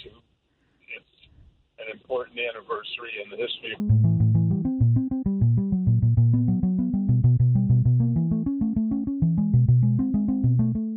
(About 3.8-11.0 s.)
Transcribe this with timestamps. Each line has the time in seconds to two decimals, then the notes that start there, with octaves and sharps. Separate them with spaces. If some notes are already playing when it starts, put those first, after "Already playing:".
Already playing: G#3
3.89 A2
4.04 E3
4.20 A2
4.35 E3
4.51 G3
4.65 C4
4.80 A#2
4.96 C4
5.11 C4
5.26 G3
5.41 A#2
5.57 G3
5.72 F#3
5.87 A#2
6.02 A#2
6.17 A#2
6.33 B3
6.48 F#3
6.63 F#3
6.79 B3
6.94 G3
7.09 B2
7.24 B2
7.40 B2
7.55 G3
7.69 B2
7.85 B2
8.00 A#3
8.16 E3
8.31 A3
8.46 C#4
8.61 A3
8.76 A3
8.91 C#4
9.07 C#4
9.22 E3
9.38 G#3
9.53 B2
9.68 B2
9.83 G#3
9.99 C4
10.14 G#3
10.28 C4
10.44 B2
10.59 A3
10.75 A3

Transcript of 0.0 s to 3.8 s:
to, it's an important anniversary in the history of